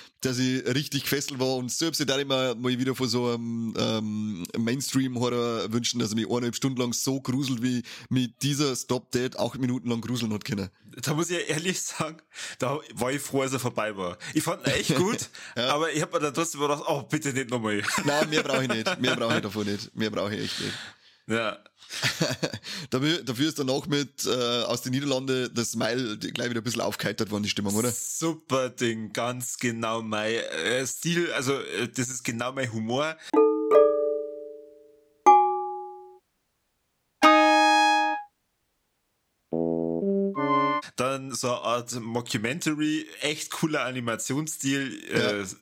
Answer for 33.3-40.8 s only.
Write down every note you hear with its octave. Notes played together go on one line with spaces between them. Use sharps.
D#4 A4
G#4 A4 D5
F#4 G#5 D6
D#4 G#5 D#6
E2
G3
C#3 D4 C6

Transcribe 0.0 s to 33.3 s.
dass ich richtig gefesselt war. Und selbst da immer mal wieder von so einem ähm, Mainstream-Horror wünschen, dass er mich eineinhalb Stunden lang so gruselt, wie mit dieser Stop Dead acht Minuten lang gruseln hat können. Da muss ich ehrlich sagen, da war ich froh, als er vorbei war. Ich fand ihn echt gut, ja. aber ich habe mir dann trotzdem gedacht, oh, bitte nicht nochmal. Nein, mehr brauche ich nicht. Mehr brauche ich davon nicht. Mehr brauche ich echt nicht. Ja. dafür, dafür ist danach mit äh, aus den Niederlanden das Smile gleich wieder ein bisschen aufgeheitert worden, die Stimmung, oder? Super Ding, ganz genau mein äh, Stil, also äh, das ist genau mein Humor.